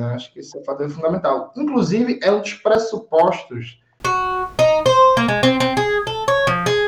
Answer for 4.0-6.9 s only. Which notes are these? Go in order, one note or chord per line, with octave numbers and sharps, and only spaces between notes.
F#4
D#4
C5
A#3
G#3
C4
C4
G#4
A4
C#5
F3
G#4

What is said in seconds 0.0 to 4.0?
Acho que esse é um fator fundamental. Inclusive, é um dos pressupostos